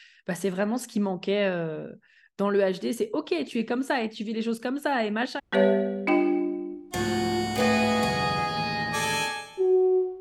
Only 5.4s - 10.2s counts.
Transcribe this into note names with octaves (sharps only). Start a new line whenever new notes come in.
G3 B3 G4 B4 C#5 E5
D4 F4 D#5 G5
C2 G#2 F3 A3 F#4
A2 G#4 B4 D#5 E5
G1 C2 F2 G#5
A1 D#2
A4 D5 G#5
F#4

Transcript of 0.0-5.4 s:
bah, c'est vraiment ce qui manquait dans le HD. C'est ok, tu es comme ça et tu vis les choses comme ça et machin